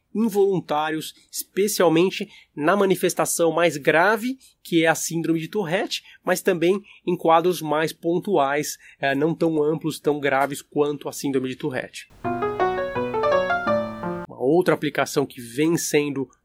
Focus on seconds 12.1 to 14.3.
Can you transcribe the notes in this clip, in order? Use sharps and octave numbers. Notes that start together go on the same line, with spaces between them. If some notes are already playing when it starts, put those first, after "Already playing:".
B2 F4
G#4
F#3 F#4
C#5
B2 B4
A4
D5
F#3 C#5
F5
A2 D5
F3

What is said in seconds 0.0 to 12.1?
involuntários, especialmente na manifestação mais grave, que é a síndrome de Tourette, mas também em quadros mais pontuais, eh, não tão amplos, tão graves quanto a síndrome de Tourette.